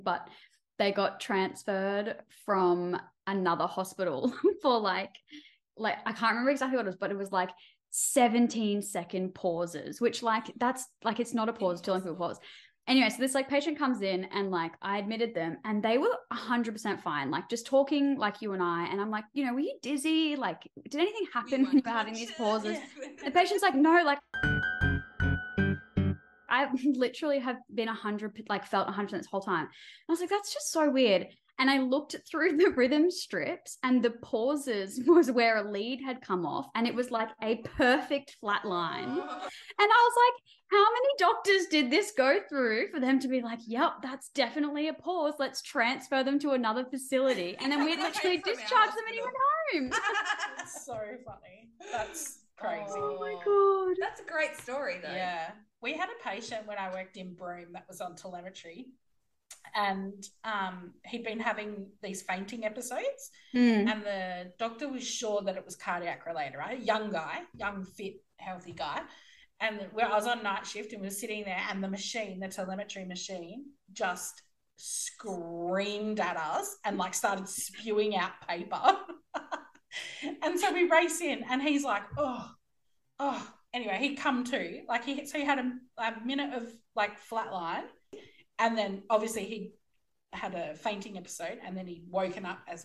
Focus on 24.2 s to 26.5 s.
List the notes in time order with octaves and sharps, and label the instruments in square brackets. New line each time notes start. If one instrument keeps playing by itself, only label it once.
[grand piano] G6
[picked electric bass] A1 G2 D3 [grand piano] F#6
[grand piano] G6
[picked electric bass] F1 F2 C#3 [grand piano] G6
[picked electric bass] F1 F2 C#3 [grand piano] F#6
[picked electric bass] F#2 D3 G3 [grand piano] G6
[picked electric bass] F#2 D3 G3